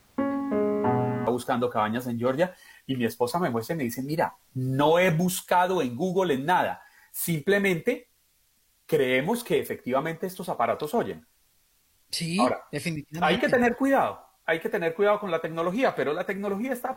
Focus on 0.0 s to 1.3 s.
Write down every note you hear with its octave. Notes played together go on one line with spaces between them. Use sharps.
C#4
G#3
B2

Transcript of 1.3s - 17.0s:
buscando cabañas en Georgia, y mi esposa me muestra y me dice, mira, no he buscado en Google en nada, simplemente creemos que efectivamente estos aparatos oyen. Sí, Ahora, definitivamente. Hay que tener cuidado, hay que tener cuidado con la tecnología, pero la tecnología está